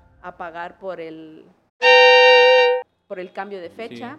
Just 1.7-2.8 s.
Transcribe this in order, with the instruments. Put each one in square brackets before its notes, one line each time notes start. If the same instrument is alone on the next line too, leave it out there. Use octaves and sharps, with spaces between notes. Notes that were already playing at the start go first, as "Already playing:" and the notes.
[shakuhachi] B4 [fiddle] G5 A#5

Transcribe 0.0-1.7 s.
a pagar por el,